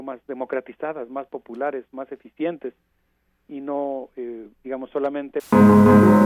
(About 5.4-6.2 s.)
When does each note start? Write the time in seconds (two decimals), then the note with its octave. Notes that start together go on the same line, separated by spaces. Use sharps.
5.53 G#2
5.69 G#2
5.86 G#2
6.02 F#3